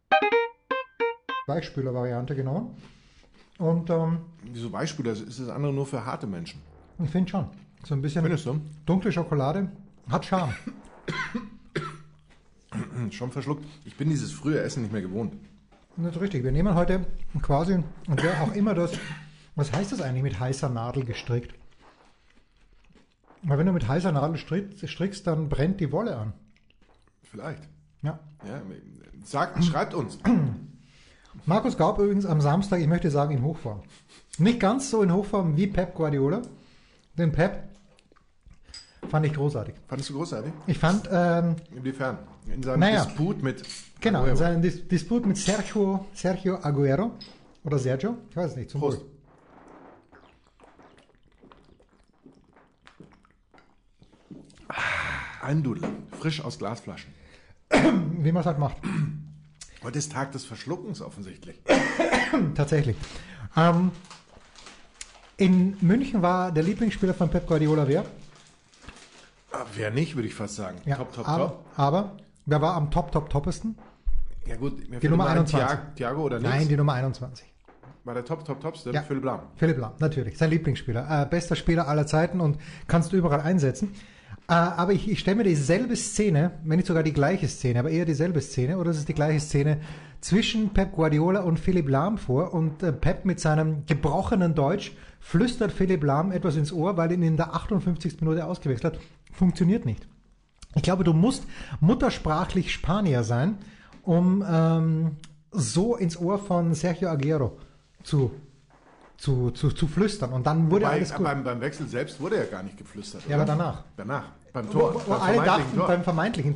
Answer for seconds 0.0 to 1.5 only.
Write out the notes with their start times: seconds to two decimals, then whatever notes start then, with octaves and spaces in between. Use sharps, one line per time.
0.12 D#5 G5
0.22 G#4
0.32 A#4
0.71 C5
1.00 A#4
1.29 C5